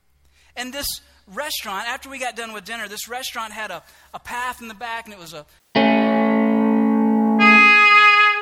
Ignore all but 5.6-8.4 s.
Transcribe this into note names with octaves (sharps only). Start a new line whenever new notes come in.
A3 C#4
G#4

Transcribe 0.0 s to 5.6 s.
And this restaurant, after we got done with dinner, this restaurant had a, a path in the back, and it was a